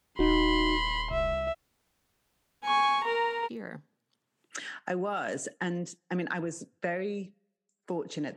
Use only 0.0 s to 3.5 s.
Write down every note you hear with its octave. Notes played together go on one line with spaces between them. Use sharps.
D#1 D#4 F#4 B5 C6
C2 E5
G#5 C#6
A#4 A#5